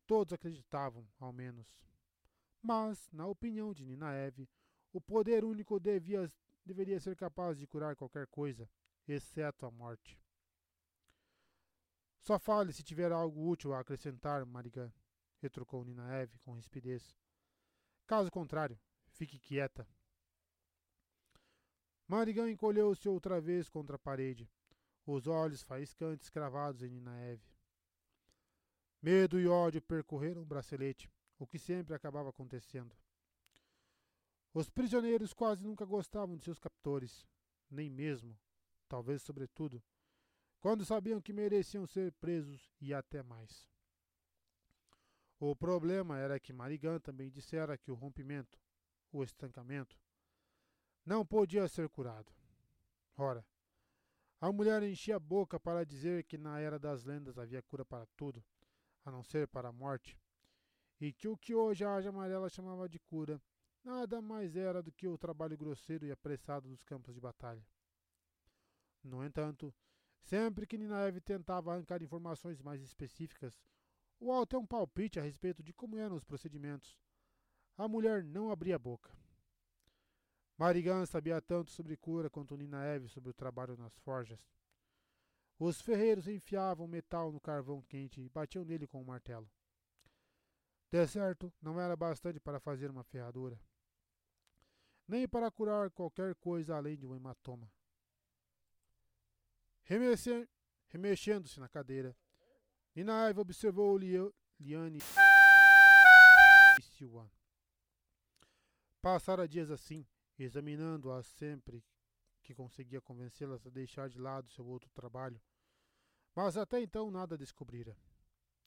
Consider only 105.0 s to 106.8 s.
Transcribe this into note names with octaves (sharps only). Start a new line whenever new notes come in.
G5
F#5
G5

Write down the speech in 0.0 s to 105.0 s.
todos acreditavam, ao menos. Mas, na opinião de Nina Eve, o poder único devia, deveria ser capaz de curar qualquer coisa, exceto a morte. Só fale se tiver algo útil a acrescentar, Marigan, retrucou Nina Eve com rispidez. Caso contrário, fique quieta. Marigan encolheu-se outra vez contra a parede, os olhos faiscantes cravados em Nina Eve. Medo e ódio percorreram o bracelete, o que sempre acabava acontecendo. Os prisioneiros quase nunca gostavam de seus captores, nem mesmo, talvez sobretudo, quando sabiam que mereciam ser presos e até mais. O problema era que Marigan também dissera que o rompimento, o estancamento, não podia ser curado. Ora, a mulher enchia a boca para dizer que na era das lendas havia cura para tudo, a não ser para a morte, e que o que hoje a Asa Amarela chamava de cura nada mais era do que o trabalho grosseiro e apressado dos campos de batalha. No entanto, sempre que Ninaev tentava arrancar informações mais específicas, ou até um palpite a respeito de como eram os procedimentos, a mulher não abria a boca. Marigan sabia tanto sobre cura quanto Ninaev sobre o trabalho nas forjas. Os ferreiros enfiavam metal no carvão quente e batiam nele com um martelo. De certo, não era bastante para fazer uma ferradura, nem para curar qualquer coisa além de um hematoma. Remexendo-se na cadeira, Ninaev observou Liane